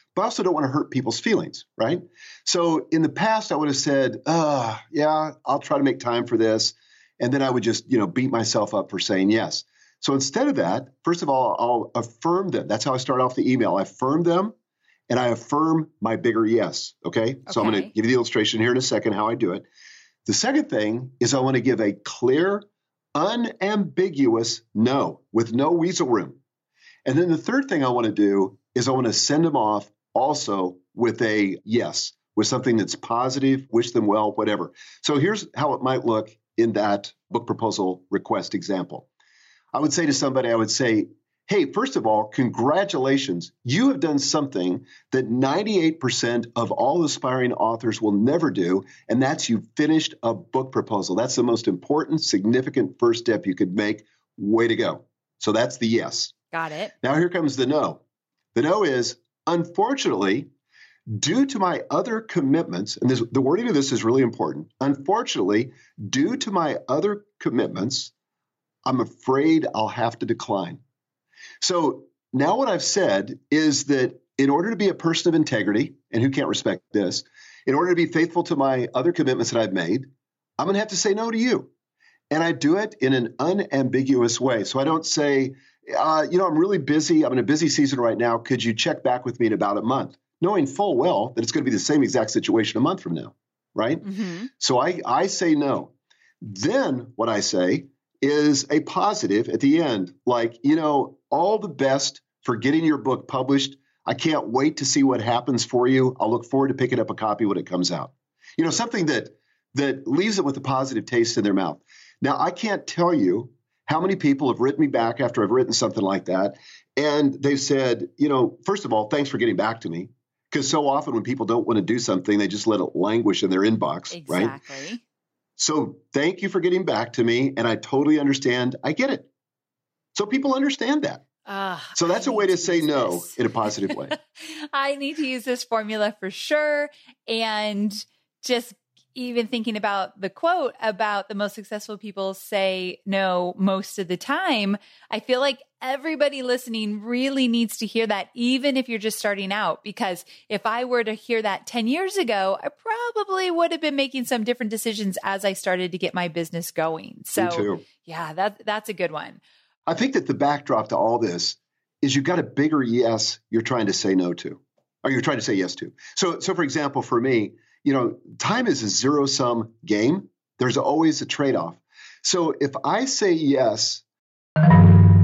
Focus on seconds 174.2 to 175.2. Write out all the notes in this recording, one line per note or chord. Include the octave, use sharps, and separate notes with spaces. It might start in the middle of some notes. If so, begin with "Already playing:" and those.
D#3
F3
G2